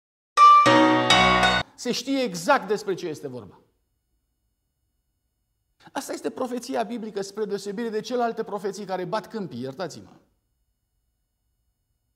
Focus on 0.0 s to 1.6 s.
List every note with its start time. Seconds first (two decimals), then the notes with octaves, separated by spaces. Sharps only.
0.37 D5
0.66 B2 D#4 C#5
1.10 B1 F#4
1.43 F#5